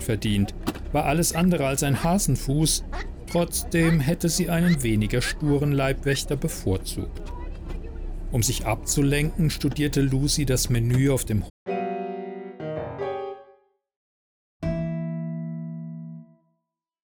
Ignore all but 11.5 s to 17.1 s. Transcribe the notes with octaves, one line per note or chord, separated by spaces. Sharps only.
F#3 G3 B3 F5 D#7
D#3
F#1 D5
G4 G#4 C#5 G5
E3 A#3 E4